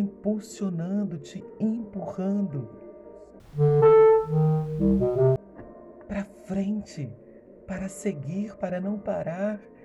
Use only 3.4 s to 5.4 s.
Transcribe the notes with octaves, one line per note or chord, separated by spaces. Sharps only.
D3
A4
D#3
C2
B2
C3